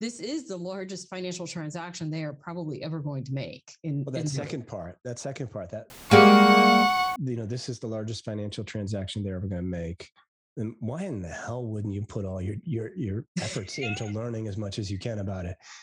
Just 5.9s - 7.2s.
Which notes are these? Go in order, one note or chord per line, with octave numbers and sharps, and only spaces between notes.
G3 G#3 A#3 F#5 C#6